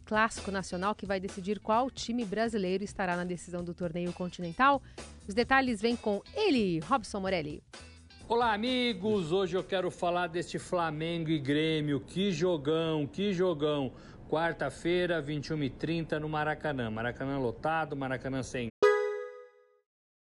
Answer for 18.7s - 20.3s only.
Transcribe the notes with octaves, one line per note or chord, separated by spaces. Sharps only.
G#4 B4 D#6 G#6 B6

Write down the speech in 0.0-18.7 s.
clássico nacional que vai decidir qual time brasileiro estará na decisão do torneio continental. Os detalhes vêm com ele, Robson Morelli. Olá, amigos! Hoje eu quero falar deste Flamengo e Grêmio. Que jogão, que jogão! Quarta-feira, 21h30 no Maracanã. Maracanã lotado, Maracanã sem